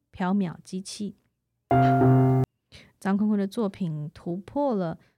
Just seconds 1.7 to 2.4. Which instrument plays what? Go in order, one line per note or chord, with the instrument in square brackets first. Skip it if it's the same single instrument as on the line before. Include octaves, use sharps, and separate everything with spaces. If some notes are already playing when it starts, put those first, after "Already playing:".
[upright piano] C3 F5
C3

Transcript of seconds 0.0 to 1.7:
《缥缈机器》。